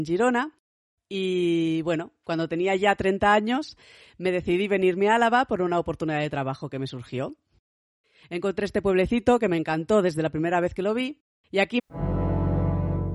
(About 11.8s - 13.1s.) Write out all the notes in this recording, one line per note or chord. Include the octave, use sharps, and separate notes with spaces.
F#1 D3 E3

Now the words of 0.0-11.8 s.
en Girona. Y bueno, cuando tenía ya 30 años, me decidí venirme a Álava por una oportunidad de trabajo que me surgió. Encontré este pueblecito que me encantó desde la primera vez que lo vi y aquí